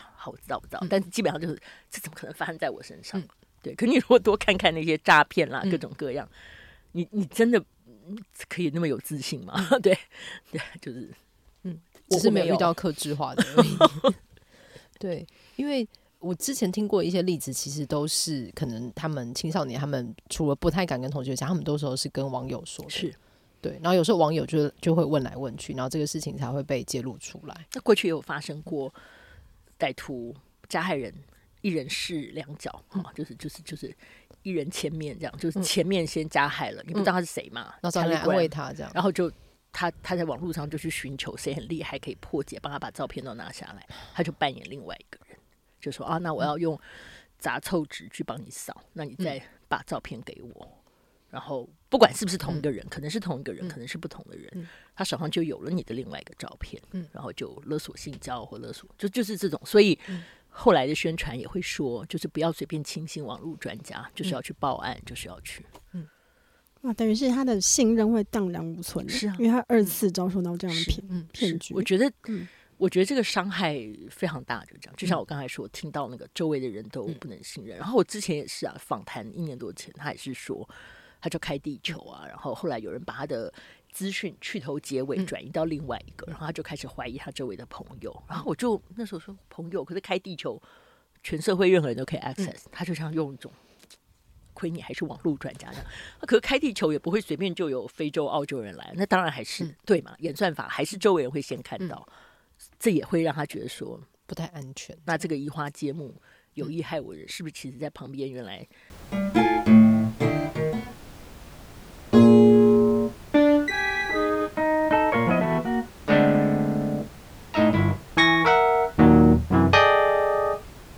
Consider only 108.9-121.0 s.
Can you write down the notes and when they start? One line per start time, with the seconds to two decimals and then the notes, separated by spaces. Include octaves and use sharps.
109.12 G3
109.35 E4 F4 A4 G#5
109.66 A2 D#3
110.20 D3 D#3 E4 G4
110.55 D#3
110.73 B3
112.13 A#2 G#4
113.34 D4
113.68 G4 G#5 B6
114.12 D#4 G#4
114.57 D#4
114.91 D#4 A4
115.12 A#2 F4 A#4 C#5
115.27 F3 B3 E4 C#5 D#5
115.41 E3 B3 F#4 G4 A4 E5
115.65 A#3 F#4
116.08 D3 G#3 A3 B3 C4 D4
117.54 A2 D#4 D#5 E5 A#5
117.73 G1 E4
118.17 E3 G#5 C#6 A#6
118.45 A#4 E5 F#5
118.98 D#2 A#2 D#3 F#3
119.50 F#2 C3 E3
119.73 G#4 A4 D5 D#5 G5 D#6